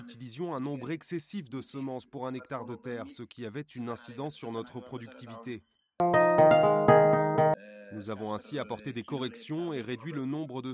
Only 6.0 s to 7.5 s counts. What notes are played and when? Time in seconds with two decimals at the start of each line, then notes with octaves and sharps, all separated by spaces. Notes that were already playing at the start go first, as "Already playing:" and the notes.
Already playing: F3 F5
6.14 D#4 D#5
6.38 D#3
6.51 F5
6.63 G#3
6.88 D#3 G#4
7.13 D#4
7.38 D#3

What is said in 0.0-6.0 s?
utilisions un nombre excessif de semences pour un hectare de terre, ce qui avait une incidence sur notre productivité.